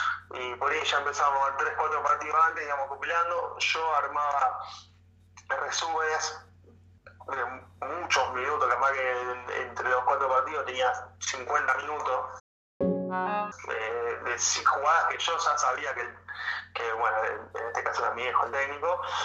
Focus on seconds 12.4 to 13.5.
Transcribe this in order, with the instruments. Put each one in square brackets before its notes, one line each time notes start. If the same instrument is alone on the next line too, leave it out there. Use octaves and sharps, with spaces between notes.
[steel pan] F#3 C#4 G#4 C#5
[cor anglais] F#3
G#3